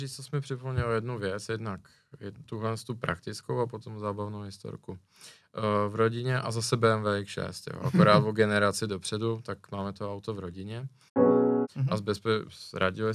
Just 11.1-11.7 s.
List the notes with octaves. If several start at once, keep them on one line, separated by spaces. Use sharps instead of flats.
B2 F#3 C#4 G#4 B4